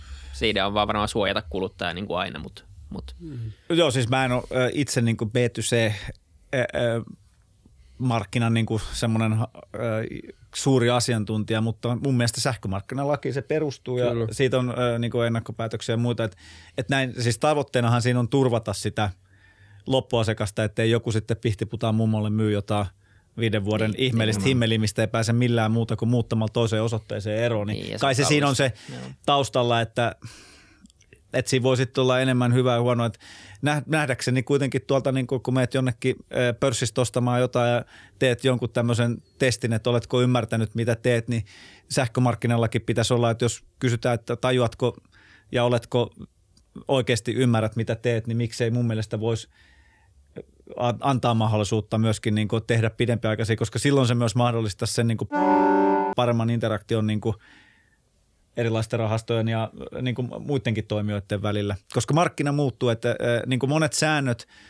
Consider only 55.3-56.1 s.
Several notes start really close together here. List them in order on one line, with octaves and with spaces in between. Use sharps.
D4 F#3 G3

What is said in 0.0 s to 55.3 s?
se idea on vaan varmaan suojata kuluttajaa niin kuin aina, mutta Mutta Joo, siis mä en ole itse niin kuin B2C ö, ö, markkinan niin kuin semmoinen suuri asiantuntija, mutta mun mielestä sähkömarkkinalaki se perustuu ja Kyllä. siitä on niin kuin ennakkopäätöksiä ja muita. Et, et näin, siis tavoitteenahan siinä on turvata sitä loppuasiakasta, ettei joku sitten pihtiputaan mummolle myy jotain viiden vuoden Niin, ihmeellistä nimenomaan. himmeliä, mistä ei pääse millään muuta kuin muuttamalla toiseen osoitteeseen eroon. Niin, Niin, se kai se siinä on se Joo. taustalla, että että siinä voi sitten olla enemmän hyvää ja huonoa. Että näh- nähdäkseni kuitenkin tuolta, niin kun meet jonnekin pörssistä ostamaan jotain ja teet jonkun tämmöisen testin, että oletko ymmärtänyt, mitä teet, niin sähkömarkkinallakin pitäisi olla, että jos kysytään, että tajuatko ja oletko oikeasti ymmärrät, mitä teet, niin miksei mun mielestä voisi antaa mahdollisuutta myöskin niin kuin tehdä pidempiaikaisia, koska silloin se myös mahdollistaa sen niin kuin